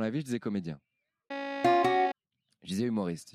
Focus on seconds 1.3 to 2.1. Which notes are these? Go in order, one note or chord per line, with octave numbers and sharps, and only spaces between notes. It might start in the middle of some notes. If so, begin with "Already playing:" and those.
Already playing: C#4
F4
F#4